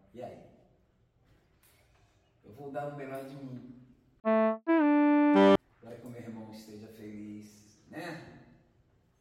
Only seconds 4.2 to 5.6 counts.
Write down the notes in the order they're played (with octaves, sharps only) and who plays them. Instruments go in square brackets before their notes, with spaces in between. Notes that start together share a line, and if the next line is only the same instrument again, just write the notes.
[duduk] A3
E4
D4
[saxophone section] G3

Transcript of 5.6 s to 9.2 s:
para que o meu irmão esteja feliz, né?